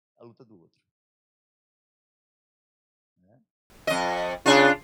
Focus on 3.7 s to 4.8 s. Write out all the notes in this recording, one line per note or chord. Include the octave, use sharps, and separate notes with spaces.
F2 D#5
C#3 D4 F4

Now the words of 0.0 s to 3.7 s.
a luta do outro. Né?